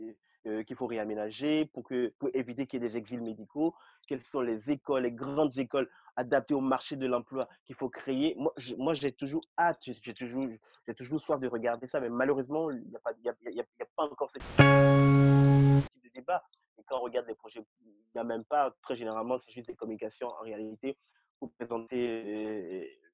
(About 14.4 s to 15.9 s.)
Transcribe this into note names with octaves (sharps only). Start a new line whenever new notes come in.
C#3 C#4 C#5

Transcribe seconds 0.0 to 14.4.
euh, qu'il faut réaménager pour que pour éviter qu'il y ait des exils médicaux, quelles sont les écoles, les grandes écoles adaptées au marché de l'emploi qu'il faut créer? Moi, j'ai toujours hâte, j'ai toujours, j'ai toujours soif de regarder ça, mais malheureusement, il n'y a a, pas encore ce